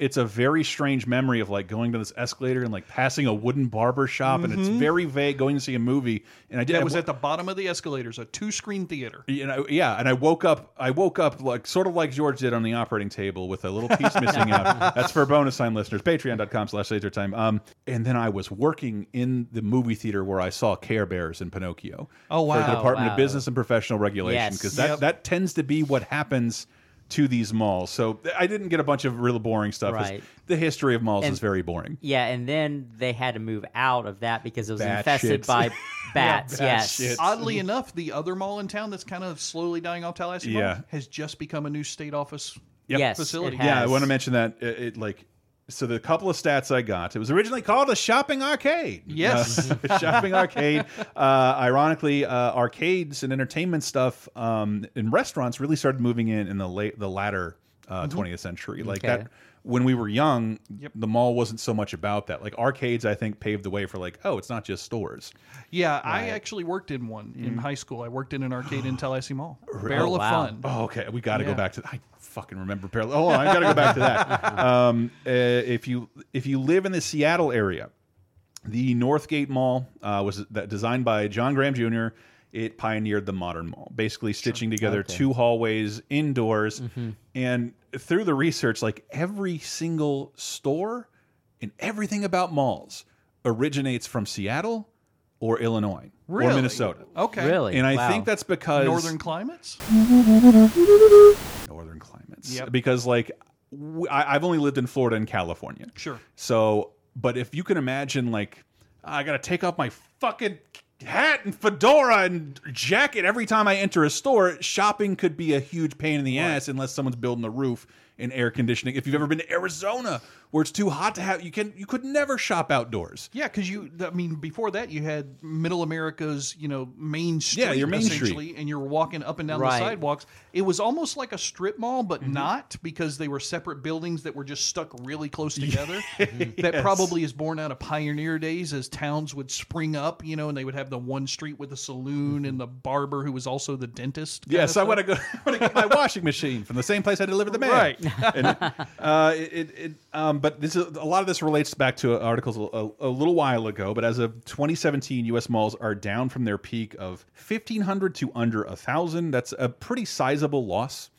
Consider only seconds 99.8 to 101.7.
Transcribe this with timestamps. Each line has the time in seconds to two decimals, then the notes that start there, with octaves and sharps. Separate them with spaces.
99.89 A3
100.07 B3
100.24 A3
100.41 B3
100.52 A3
100.76 F4
100.86 G#4
100.99 A4
101.10 G#4